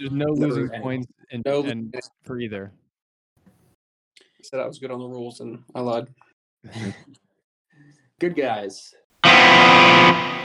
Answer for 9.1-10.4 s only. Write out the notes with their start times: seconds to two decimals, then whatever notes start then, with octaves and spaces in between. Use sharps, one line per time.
9.25 F3 B3 C4 E4